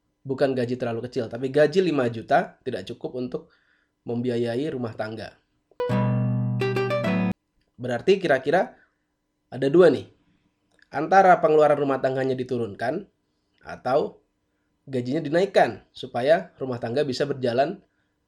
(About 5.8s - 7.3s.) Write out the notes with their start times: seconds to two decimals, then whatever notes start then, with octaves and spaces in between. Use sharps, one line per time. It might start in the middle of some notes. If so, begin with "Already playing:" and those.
Already playing: B4
5.89 B2 G3 B3
6.61 G4
6.76 G4
6.90 D5
7.04 A2 F#3 B3 E5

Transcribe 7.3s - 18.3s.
Berarti kira-kira ada dua nih. Antara pengeluaran rumah tangganya diturunkan atau gajinya dinaikkan supaya rumah tangga bisa berjalan